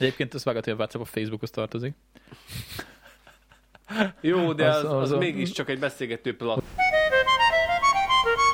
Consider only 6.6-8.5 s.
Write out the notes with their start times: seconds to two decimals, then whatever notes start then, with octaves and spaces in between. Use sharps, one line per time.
6.78 F#5
6.92 D#5
7.11 C5
7.26 C6
7.39 A#5
7.52 E5
7.68 F5
7.82 C#6
7.94 G5
8.09 C6
8.25 A#4
8.37 C#6